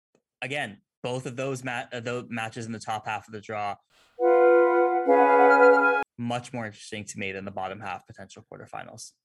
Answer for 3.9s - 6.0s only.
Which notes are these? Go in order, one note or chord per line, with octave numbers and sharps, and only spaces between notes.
F4 B4 F#5
C#4 G#4 B4 F5
F#5
F5
F#5
F6
F6
F6
A5
G#5